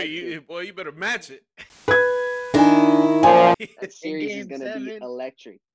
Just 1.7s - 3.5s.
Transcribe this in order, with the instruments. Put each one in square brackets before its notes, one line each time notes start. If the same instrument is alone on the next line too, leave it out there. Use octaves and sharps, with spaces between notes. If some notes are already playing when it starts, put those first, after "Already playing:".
[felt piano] B4 G#6
[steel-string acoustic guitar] D#3 E4 [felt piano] D4 G#5
[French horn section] F#2 A#2 F3 [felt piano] G#5